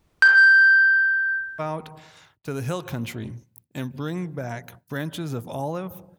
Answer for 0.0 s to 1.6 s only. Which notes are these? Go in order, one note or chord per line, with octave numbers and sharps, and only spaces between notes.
G6